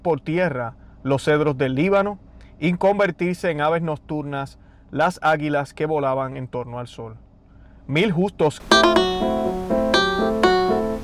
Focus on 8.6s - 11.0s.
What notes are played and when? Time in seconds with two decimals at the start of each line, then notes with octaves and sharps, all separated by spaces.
8.71 A3 C4 E4 G4
8.83 F4
8.96 F#3 F#4
9.20 A3 C4 E4
9.45 F#3
9.70 A3 C4 E4
9.94 F#3 G4
10.18 A3 C4 E4 A4
10.43 F#3 F#4
10.68 A3 C4 E4 A4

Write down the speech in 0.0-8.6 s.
por tierra los cedros del Líbano y convertirse en aves nocturnas las águilas que volaban en torno al sol. Mil justos